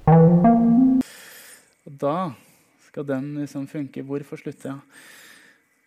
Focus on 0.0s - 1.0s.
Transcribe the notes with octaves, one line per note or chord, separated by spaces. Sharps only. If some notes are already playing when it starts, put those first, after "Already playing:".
D#3
E3
F3
A#3
C4